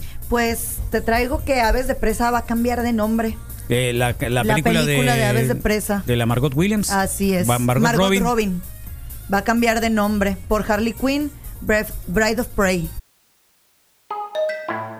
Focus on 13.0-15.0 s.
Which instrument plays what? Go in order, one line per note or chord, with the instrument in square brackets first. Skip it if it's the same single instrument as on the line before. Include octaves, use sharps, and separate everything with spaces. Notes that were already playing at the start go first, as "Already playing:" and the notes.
[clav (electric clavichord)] G#4
[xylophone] D#5
G6 B6
[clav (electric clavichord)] A2 E4